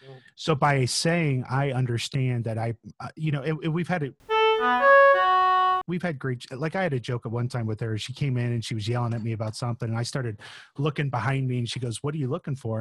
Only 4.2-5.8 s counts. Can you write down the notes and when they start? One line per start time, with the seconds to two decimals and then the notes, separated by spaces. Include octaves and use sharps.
4.30 A4
4.60 B3
4.80 C#5
5.14 F#4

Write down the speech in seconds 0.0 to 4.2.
So by saying i understand that i uh, you know it, it- we've had it